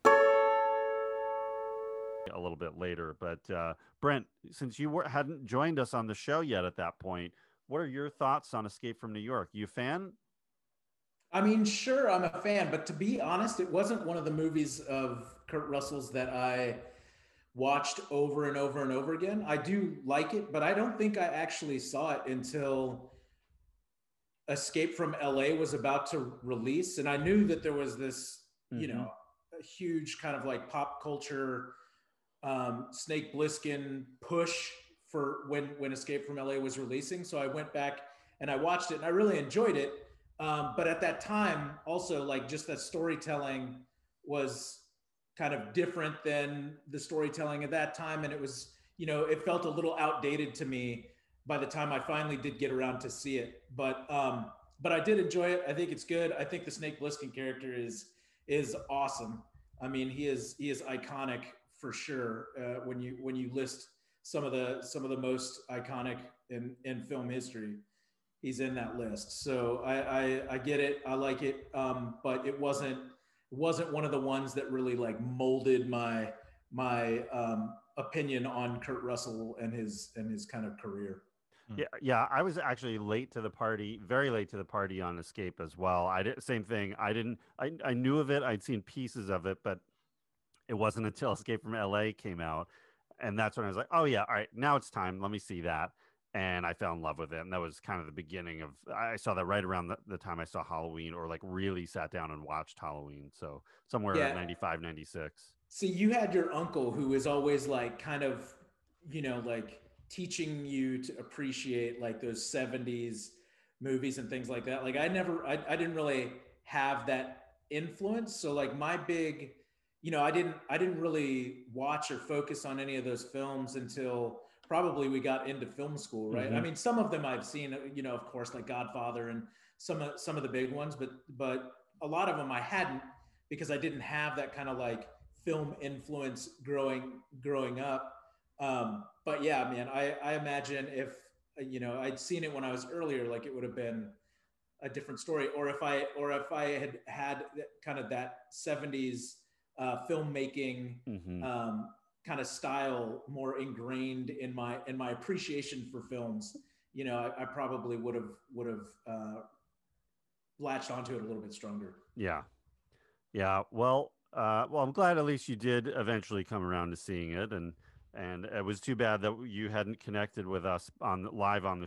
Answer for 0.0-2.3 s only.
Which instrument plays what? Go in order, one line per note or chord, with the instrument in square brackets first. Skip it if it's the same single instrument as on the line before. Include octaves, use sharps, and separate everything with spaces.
[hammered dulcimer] A4 C#5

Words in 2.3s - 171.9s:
a little bit later, but uh, Brent, since you were, hadn't joined us on the show yet at that point, what are your thoughts on Escape from New York? You a fan? I mean, sure, I'm a fan, but to be honest, it wasn't one of the movies of Kurt Russell's that I watched over and over and over again. I do like it, but I don't think I actually saw it until Escape from LA was about to release. And I knew that there was this, you Mhm. know, a huge kind of like pop culture um, Snake Plissken push for when when Escape from LA was releasing. So I went back and I watched it and I really enjoyed it. Um, but at that time, also like just that storytelling was kind of different than the storytelling at that time, and it was you know it felt a little outdated to me by the time I finally did get around to see it. But um, but I did enjoy it. I think it's good. I think the Snake Plissken character is is awesome. I mean, he is he is iconic for sure. Uh, when you when you list some of the some of the most iconic in in film history, he's in that list. So I I, I get it. I like it. Um, but it wasn't wasn't one of the ones that really like molded my my um, opinion on Kurt Russell and his and his kind of career. Yeah, mm. yeah. I was actually late to the party, very late to the party on Escape as well. I did same thing. I didn't. I I knew of it. I'd seen pieces of it, but it wasn't until Escape from LA came out, and that's when I was like, oh yeah, all right, now it's time. Let me see that. And I fell in love with it, and that was kind of the beginning of. I saw that right around the, the time I saw Halloween, or like really sat down and watched Halloween. So somewhere Yeah. at 95, 96. See, you had your uncle who was always like kind of, you know, like teaching you to appreciate like those 70s movies and things like that. Like I never I, I didn't really have that influence. So like my big, you know, I didn't I didn't really watch or focus on any of those films until probably we got into film school, right? I Mhm. mean, some of them I've seen, you know, of course, like Godfather and some of some of the big ones, but but a lot of them I hadn't because I didn't have that kind of like film influence growing growing up. Um, but yeah, man, I, I imagine if you know I'd seen it when I was earlier, like it would have been a different story. Or if I or if I had had kind of that '70s uh, filmmaking Mhm. um, kind of style more ingrained in my in my appreciation for films, you know, I, I probably would have would have uh, latched onto it a little bit stronger. Yeah. Yeah. Well, uh, well, I'm glad at least you did eventually come around to seeing it, and and it was too bad that you hadn't connected with us on live on the